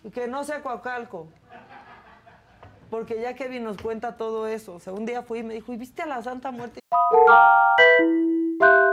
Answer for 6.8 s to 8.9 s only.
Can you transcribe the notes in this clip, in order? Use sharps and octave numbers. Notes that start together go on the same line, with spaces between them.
F5 B5 D#6
A4 A#4 F#5 A5
F5 G5 A#5 D6 F6
B4 E5 B5 G6 B6 F#7
E4
G4 E5 F5 C6 F#6 G6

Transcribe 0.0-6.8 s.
que no sea Coacalco. Porque ya Kevin nos cuenta todo eso. O sea, un día fui y me dijo, ¿y viste a la Santa Muerte?